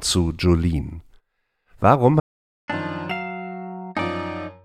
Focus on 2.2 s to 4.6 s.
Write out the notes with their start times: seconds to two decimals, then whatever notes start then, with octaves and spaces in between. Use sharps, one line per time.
2.70 F#2 D#3 F3 D4
3.09 F#3 F5 E7
3.97 F#2 F3 D#4 D5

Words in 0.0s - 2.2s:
zu Jolene. Warum